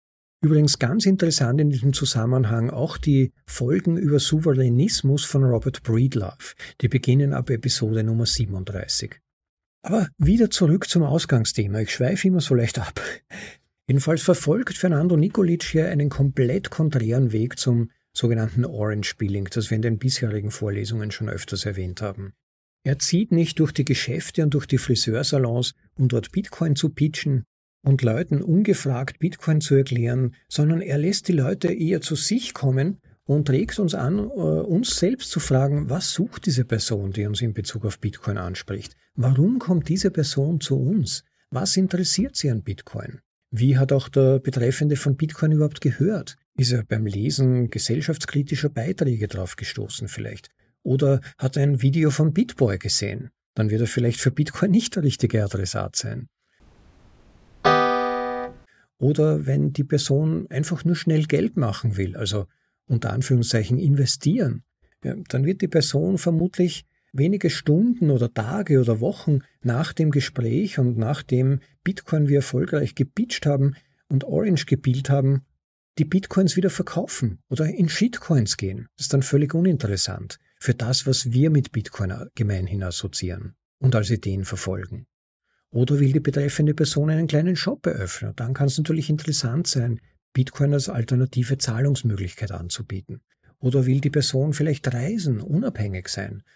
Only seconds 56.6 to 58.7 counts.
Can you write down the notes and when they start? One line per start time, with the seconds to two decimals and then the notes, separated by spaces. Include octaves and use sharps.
57.65 B3 G4 D#5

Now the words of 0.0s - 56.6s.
Übrigens ganz interessant in diesem Zusammenhang auch die Folgen über Souveränismus von Robert Breedlove. Die beginnen ab Episode Nummer 37. Aber wieder zurück zum Ausgangsthema. Ich schweife immer so leicht ab. Jedenfalls verfolgt Fernando Nikolic hier einen komplett konträren Weg zum sogenannten Orange Billing, das wir in den bisherigen Vorlesungen schon öfters erwähnt haben. Er zieht nicht durch die Geschäfte und durch die Friseursalons, um dort Bitcoin zu pitchen und Leuten ungefragt Bitcoin zu erklären, sondern er lässt die Leute eher zu sich kommen und regt uns an, äh, uns selbst zu fragen, was sucht diese Person, die uns in Bezug auf Bitcoin anspricht? Warum kommt diese Person zu uns? Was interessiert sie an Bitcoin? Wie hat auch der Betreffende von Bitcoin überhaupt gehört? Ist er beim Lesen gesellschaftskritischer Beiträge drauf gestoßen vielleicht? Oder hat er ein Video von Bitboy gesehen? Dann wird er vielleicht für Bitcoin nicht der richtige Adressat sein.